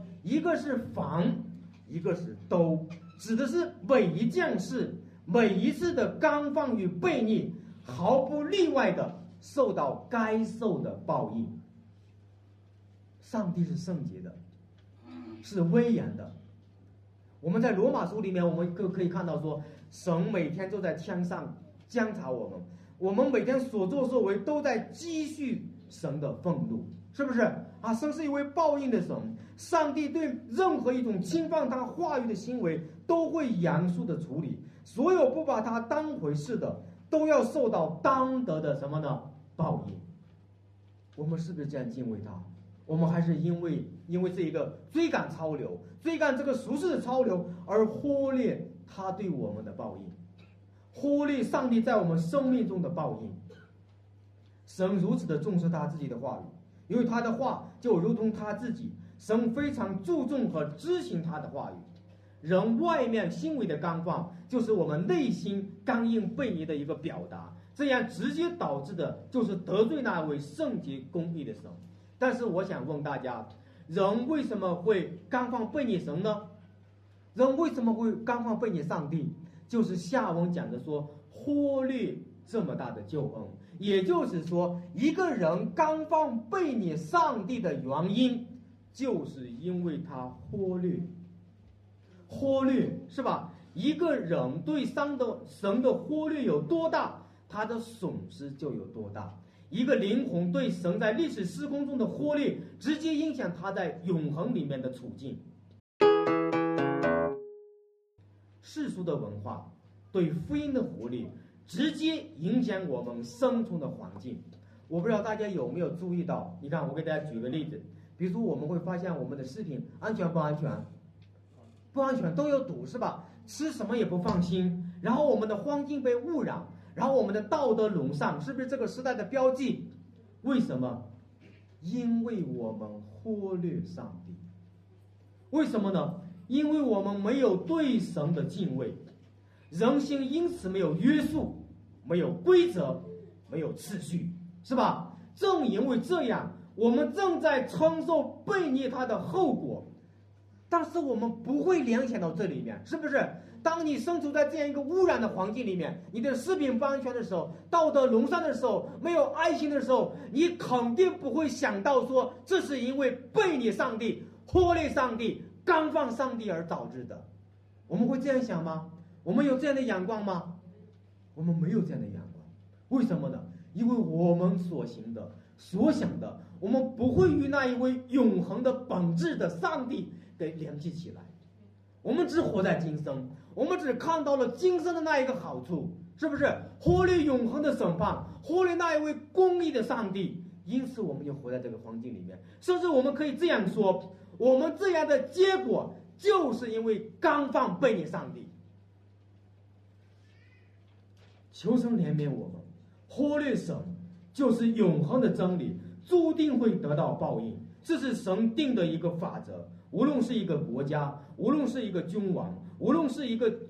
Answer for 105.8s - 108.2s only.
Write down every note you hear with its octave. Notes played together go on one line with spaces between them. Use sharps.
E3 G#4
E3
E3
C#3
E2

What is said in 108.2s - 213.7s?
世俗的文化对福音的忽略，直接影响我们生存的环境。我不知道大家有没有注意到？你看，我给大家举个例子，比如说我们会发现我们的食品安全不安全？不安全，都有毒是吧？吃什么也不放心。然后我们的环境被污染，然后我们的道德沦丧，是不是这个时代的标记？为什么？因为我们忽略上帝，为什么呢？因为我们没有对神的敬畏，人心因此没有约束，没有规则，没有秩序，是吧？正因为这样，我们正在承受悖逆他的后果。但是我们不会联想到这里面，是不是？当你身处在这样一个污染的环境里面，你的食品不安全的时候，道德沦丧的时候，没有爱心的时候，你肯定不会想到说这是因为背逆上帝、忽略上帝、刚放上帝而导致的。我们会这样想吗？我们有这样的眼光吗？我们没有这样的眼光。为什么呢？因为我们所行的、所想的，我们不会与那一位永恒的本质的上帝。给联系起来，我们只活在今生，我们只看到了今生的那一个好处，是不是？忽略永恒的审判，忽略那一位公义的上帝，因此我们就活在这个环境里面。甚至我们可以这样说：我们这样的结果，就是因为刚放背逆上帝。求神怜悯我们，忽略神就是永恒的真理，注定会得到报应。这是神定的一个法则。无论是一个国家，无论是一个君王，无论是一个